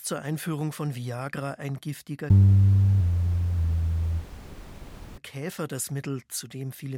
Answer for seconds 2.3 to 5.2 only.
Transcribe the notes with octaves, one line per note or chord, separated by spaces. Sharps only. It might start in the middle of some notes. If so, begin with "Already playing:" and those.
Already playing: G2
F2
E2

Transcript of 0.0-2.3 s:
zur Einführung von Viagra ein giftiger